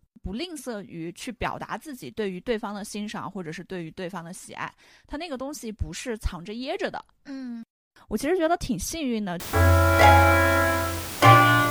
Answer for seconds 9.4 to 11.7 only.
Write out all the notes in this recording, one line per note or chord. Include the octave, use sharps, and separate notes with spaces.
F2 C4 C#4 E4
F2 E5 F5 G#5
A#2 F3 G#3 D4 F4 G4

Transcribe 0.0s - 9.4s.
不吝啬于去表达自己对于对方的欣赏，或者是对于对方的喜爱。他那个东西不是藏着掖着的。嗯。我其实觉得挺幸运的。